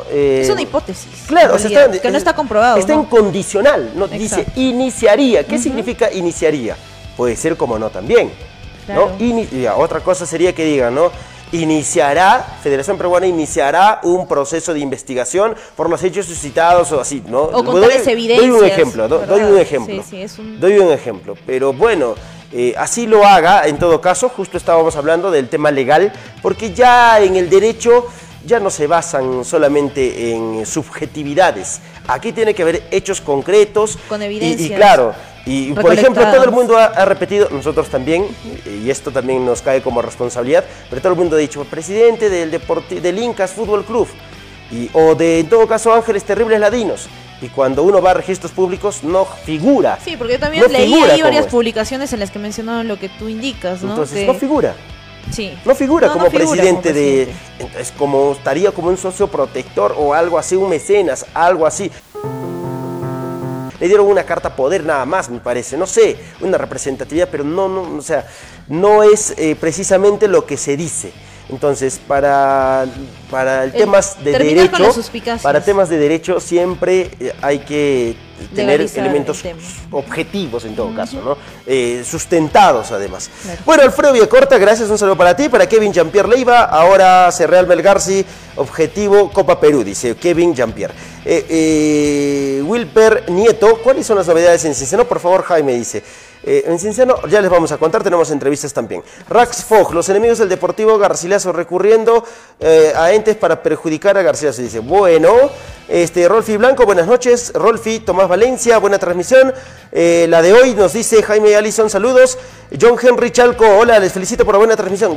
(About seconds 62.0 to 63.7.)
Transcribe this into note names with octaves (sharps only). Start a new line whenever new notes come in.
G#4
C3 A4
F3
C3
F3
C3
F3
C3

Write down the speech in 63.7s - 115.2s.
Le dieron una carta poder nada más, me parece. No sé, una representatividad, pero no, no, o sea, no es eh, precisamente lo que se dice. Entonces, para, para el El- temas de derecho, para temas de derecho siempre eh, hay que tener Legalizar elementos el objetivos en todo caso, ¿no? Eh, sustentados además. Claro. Bueno, Alfredo Villacorta, gracias, un saludo para ti, para Kevin Jean-Pierre Leiva, ahora Cerreal Melgarci, objetivo Copa Perú, dice Kevin Jean-Pierre. Eh, eh, Wilper Nieto, ¿cuáles son las novedades en Cinciano? Por favor, Jaime dice. Eh, en Cinciano ya les vamos a contar, tenemos entrevistas también. Rax Fogg, los enemigos del Deportivo Garcilaso recurriendo eh, a entes para perjudicar a Garcilaso. Dice, bueno, este, Rolfi Blanco, buenas noches. Rolfi, Tomás Valencia, buena transmisión. Eh, la de hoy nos dice Jaime Allison, saludos. John Henry Chalco, hola, les felicito por la buena transmisión.